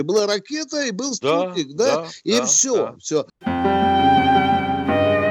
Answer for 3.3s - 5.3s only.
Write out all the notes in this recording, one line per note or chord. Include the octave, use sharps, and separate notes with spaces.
F2 G5
G3
F2
C#3
F2
G3
F2
C#3
G2 D#5
G#3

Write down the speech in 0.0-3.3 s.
Была ракета и был спутник, да? да? да и да, все, да, все.